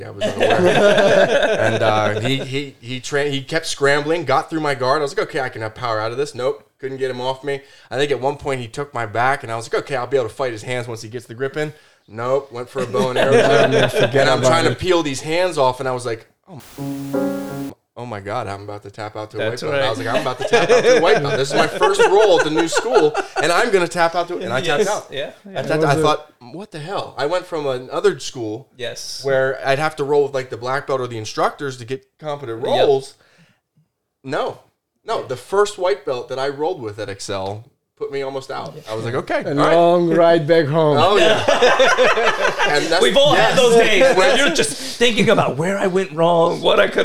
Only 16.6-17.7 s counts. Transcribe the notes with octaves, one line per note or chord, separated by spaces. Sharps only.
C#3
G3 C#4 G#4 C5
C#3